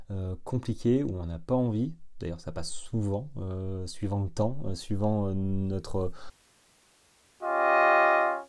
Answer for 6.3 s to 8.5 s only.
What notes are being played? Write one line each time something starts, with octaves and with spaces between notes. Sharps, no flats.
C#4 F4 G4 D#5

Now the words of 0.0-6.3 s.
compliqués où on n'a pas envie, D'ailleurs, ça passe souvent, euh, suivant le temps, euh, suivant euh, notre,